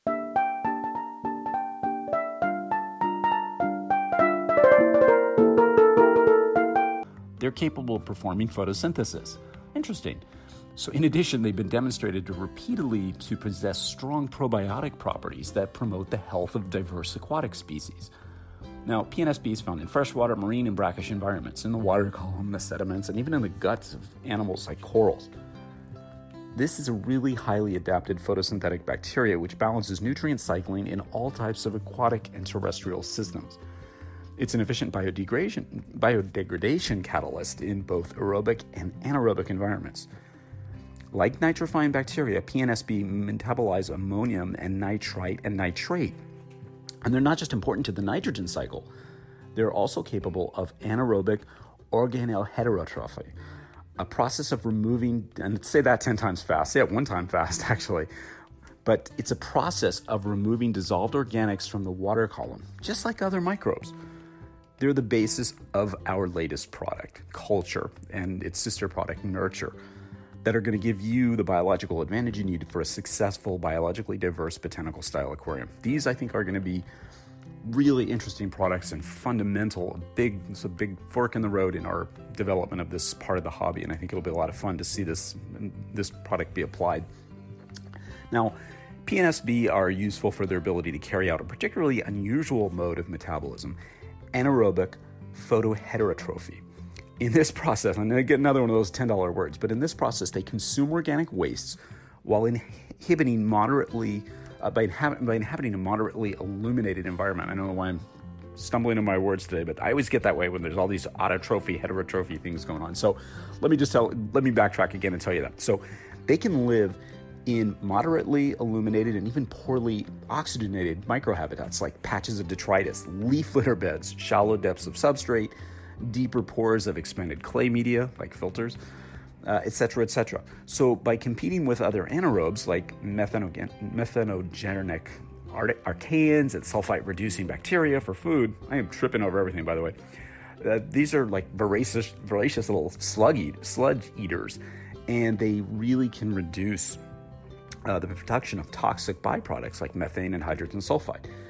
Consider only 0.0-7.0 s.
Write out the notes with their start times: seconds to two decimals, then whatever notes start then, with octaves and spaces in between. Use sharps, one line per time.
0.07 A#3 D4 G4 E5
0.36 G5
0.65 A#3 D4 G4 A5
0.84 A5
0.95 A#5
1.24 A#3 D4 G4 A5
1.46 A5
1.54 G5
1.83 A#3 D4 G4 G5
2.08 D5
2.13 E5
2.42 G3 D4 F4 F5
2.71 A5
3.01 G3 D4 F4 A#5
3.24 A#5
3.32 A5
3.60 G3 D4 F4 F5
3.90 G5
4.12 F5
4.19 G3 D4 F4 E5
4.49 E5
4.57 D5
4.64 C5
4.72 D5
4.78 A#3 E4 G4
4.94 D5
5.01 C5
5.08 A#4
5.38 A#3 E4 G4 A4
5.58 A#4
5.77 A4
5.97 A#3 E4 G4 A#4
6.16 A#4
6.27 A4
6.56 A#3 E4 G4 F5
6.76 G5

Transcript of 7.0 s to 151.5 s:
they're capable of performing photosynthesis. Interesting. So, in addition, they've been demonstrated to repeatedly to possess strong probiotic properties that promote the health of diverse aquatic species. Now, PNSB is found in freshwater, marine, and brackish environments, in the water column, the sediments, and even in the guts of animals like corals. This is a really highly adapted photosynthetic bacteria which balances nutrient cycling in all types of aquatic and terrestrial systems. It's an efficient biodegradation, biodegradation catalyst in both aerobic and anaerobic environments. Like nitrifying bacteria, PNSB metabolize ammonium and nitrite and nitrate. And they're not just important to the nitrogen cycle, they're also capable of anaerobic organelle heterotrophy, a process of removing, and say that 10 times fast, say it one time fast actually, but it's a process of removing dissolved organics from the water column, just like other microbes. They're the basis of our latest product, Culture, and its sister product, Nurture, that are going to give you the biological advantage you need for a successful, biologically diverse botanical style aquarium. These, I think, are going to be really interesting products and fundamental, a big, it's a big fork in the road in our development of this part of the hobby. And I think it'll be a lot of fun to see this this product be applied. Now, PNSB are useful for their ability to carry out a particularly unusual mode of metabolism anaerobic photoheterotrophy. In this process, I'm going to get another one of those $10 words, but in this process, they consume organic wastes while inhibiting moderately, uh, by, by inhabiting a moderately illuminated environment. I don't know why I'm stumbling in my words today, but I always get that way when there's all these autotrophy, heterotrophy things going on. So let me just tell, let me backtrack again and tell you that. So they can live in moderately illuminated and even poorly oxygenated microhabitats like patches of detritus, leaf litter beds, shallow depths of substrate, deeper pores of expanded clay media like filters, etc., uh, etc. Et so by competing with other anaerobes like methanogenic archaeans and sulfite reducing bacteria for food, I am tripping over everything by the way. Uh, these are like voracious, voracious little slug eat, sludge eaters, and they really can reduce uh, the production of toxic byproducts like methane and hydrogen sulfide.